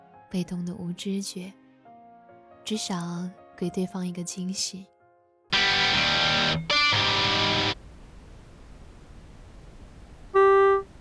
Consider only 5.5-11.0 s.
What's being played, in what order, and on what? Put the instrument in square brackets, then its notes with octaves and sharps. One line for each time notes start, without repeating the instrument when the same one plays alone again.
[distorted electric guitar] G3 B3
D#2 G3
D4 D5
G#2 G3
[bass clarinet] G4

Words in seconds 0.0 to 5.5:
被冻得无知觉，只想给对方一个惊喜。